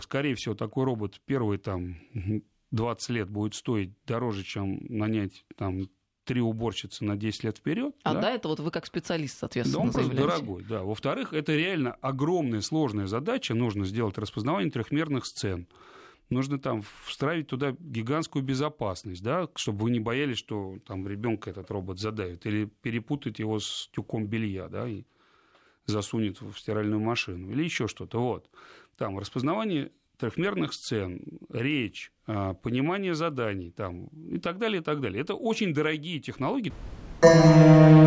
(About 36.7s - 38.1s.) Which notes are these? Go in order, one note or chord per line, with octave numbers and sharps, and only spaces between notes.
D#3 E3 B5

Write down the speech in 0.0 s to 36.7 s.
скорее всего, такой робот первые там 20 лет будет стоить дороже, чем нанять там три уборщицы на 10 лет вперед. А да? да, это вот вы как специалист, соответственно, Да, он просто дорогой, да. Во-вторых, это реально огромная сложная задача. Нужно сделать распознавание трехмерных сцен. Нужно там встраивать туда гигантскую безопасность, да, чтобы вы не боялись, что там ребенка этот робот задавит, или перепутать его с тюком белья, да, и засунет в стиральную машину, или еще что-то. Вот. Там распознавание трехмерных сцен, речь, а, понимание заданий там, и так далее, и так далее. Это очень дорогие технологии,